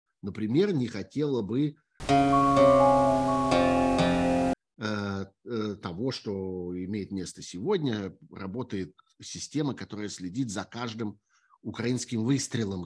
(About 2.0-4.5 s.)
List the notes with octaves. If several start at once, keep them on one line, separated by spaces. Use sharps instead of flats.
C#3 F5
C#6
C3 C#5
G#5
E5
C#6
F2 F3 C5
G#5
F2 F3 E5
C5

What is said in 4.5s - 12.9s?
э, э, того, что имеет место сегодня. Работает система, которая следит за каждым украинским выстрелом,